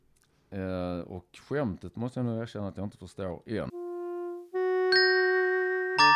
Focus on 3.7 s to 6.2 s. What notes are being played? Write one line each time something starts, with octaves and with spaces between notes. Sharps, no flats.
F4
F#4
G6 A#6
D3 A#5 D6 A6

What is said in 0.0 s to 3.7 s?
Eh, och skämtet måste jag nog erkänna att jag inte förstår än.